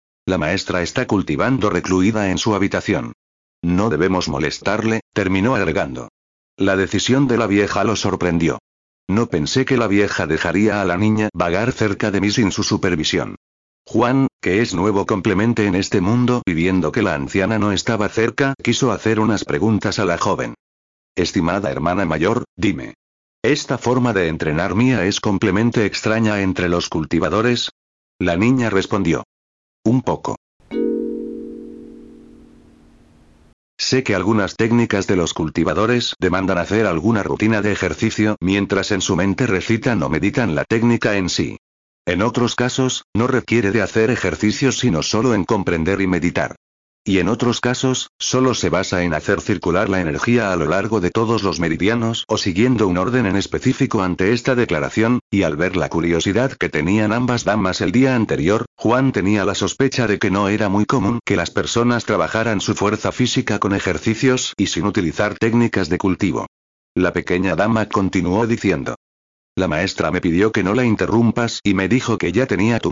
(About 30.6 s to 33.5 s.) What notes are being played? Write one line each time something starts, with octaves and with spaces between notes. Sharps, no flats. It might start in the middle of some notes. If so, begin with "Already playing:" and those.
A#3 C#4 D#4 F#4 G#4 A#4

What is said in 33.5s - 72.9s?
Sé que algunas técnicas de los cultivadores demandan hacer alguna rutina de ejercicio mientras en su mente recitan o meditan la técnica en sí. En otros casos, no requiere de hacer ejercicios sino solo en comprender y meditar. Y en otros casos, solo se basa en hacer circular la energía a lo largo de todos los meridianos o siguiendo un orden en específico ante esta declaración, y al ver la curiosidad que tenían ambas damas el día anterior, Juan tenía la sospecha de que no era muy común que las personas trabajaran su fuerza física con ejercicios y sin utilizar técnicas de cultivo. La pequeña dama continuó diciendo. La maestra me pidió que no la interrumpas y me dijo que ya tenía tu